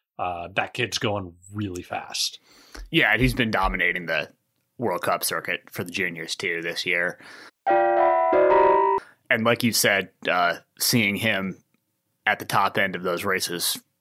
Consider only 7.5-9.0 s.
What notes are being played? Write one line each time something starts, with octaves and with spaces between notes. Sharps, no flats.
F4 D5 F5 G5
E5 F#5 B5
E4 F#4 C5 D5 D#5
G4 A#5 B5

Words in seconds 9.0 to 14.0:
and like you said, uh, seeing him at the top end of those races